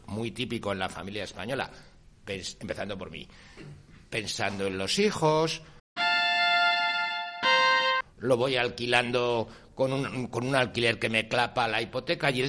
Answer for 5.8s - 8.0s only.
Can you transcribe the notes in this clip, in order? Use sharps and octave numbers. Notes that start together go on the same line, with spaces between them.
F5 A5
C5 A#5